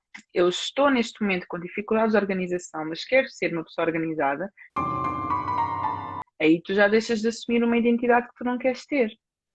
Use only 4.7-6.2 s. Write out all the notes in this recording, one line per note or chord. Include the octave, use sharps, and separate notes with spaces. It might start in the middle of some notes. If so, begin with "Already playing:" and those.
E2 C3 D#3 F#3 C6 D6
C6 D6
B5 C#6
B5
A#5 C6
A5 B5